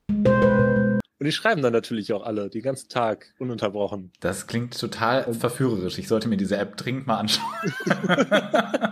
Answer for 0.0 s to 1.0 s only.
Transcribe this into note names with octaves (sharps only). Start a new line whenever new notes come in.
G#3
B2 C5
G#3 B4
B2
G#3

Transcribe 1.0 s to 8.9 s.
und die schreiben dann natürlich auch alle, den ganzen Tag, ununterbrochen. Das klingt total verführerisch. Ich sollte mir diese App dringend mal anschauen.